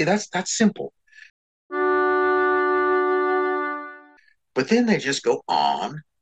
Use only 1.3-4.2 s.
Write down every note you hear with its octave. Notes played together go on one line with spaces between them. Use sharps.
D4 F#4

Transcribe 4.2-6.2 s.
But then they just go on